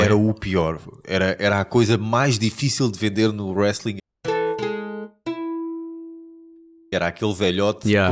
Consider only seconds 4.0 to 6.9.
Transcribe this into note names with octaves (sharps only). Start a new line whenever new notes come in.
E3 A4
G#3 G#4
E4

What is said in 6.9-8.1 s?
Era aquele velhote Yeah.